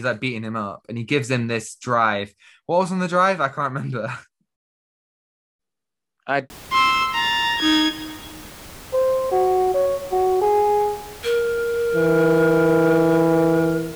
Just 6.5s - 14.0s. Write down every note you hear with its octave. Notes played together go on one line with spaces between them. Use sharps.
C6 E6
A#5 A6
D#4 G#6
C5
F#4
C#5
F#4
G#4
A#4
E3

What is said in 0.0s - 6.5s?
like beating him up, and he gives him this drive. What was on the drive? I can't remember. I